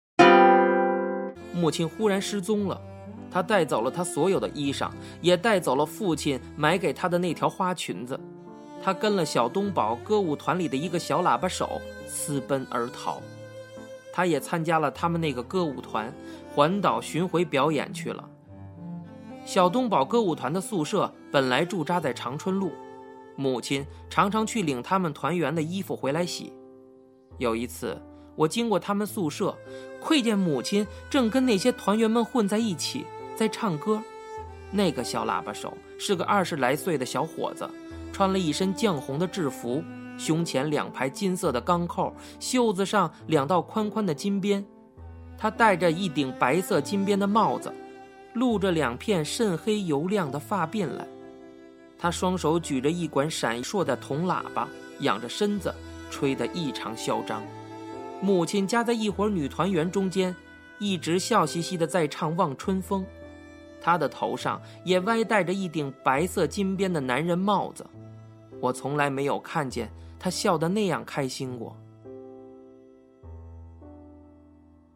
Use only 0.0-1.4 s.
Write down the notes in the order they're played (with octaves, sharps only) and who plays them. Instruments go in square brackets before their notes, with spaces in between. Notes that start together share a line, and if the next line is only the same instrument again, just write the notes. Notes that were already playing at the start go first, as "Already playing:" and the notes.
[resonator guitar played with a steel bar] G3 B3 C4 F4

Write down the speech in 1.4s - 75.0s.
母亲忽然失踪了。她带走了她所有的衣裳，也带走了父亲买给她的那条花裙子。她跟了小东宝歌舞团里的一个小喇叭手私奔而逃。他也参加了他们那个歌舞团，环岛巡回表演去了。小东宝歌舞团的宿舍本来驻扎在长春路，母亲常常去领他们团员的衣服回来洗。有一次，我经过他们宿舍，窥见母亲正跟那些团员们混在一起，在唱歌。那个小喇叭手是个二十来岁的小伙子，穿了一身绛红的制服，胸前两排金色的钢扣，袖子上两道宽宽的金边。他戴着一顶白色金边的帽子，露着两片甚黑油亮的发辫来。他双手举着一管闪烁的铜喇叭，仰着身子。吹得异常嚣张，母亲夹在一伙女团员中间，一直笑嘻嘻的在唱《望春风》，她的头上也歪戴着一顶白色金边的男人帽子，我从来没有看见他笑得那样开心过。